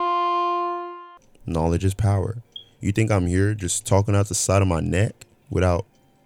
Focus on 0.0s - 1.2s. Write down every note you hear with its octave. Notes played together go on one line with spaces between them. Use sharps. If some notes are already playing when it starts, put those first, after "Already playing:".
Already playing: F4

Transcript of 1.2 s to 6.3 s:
Knowledge is power. You think I'm here just talking out the side of my neck without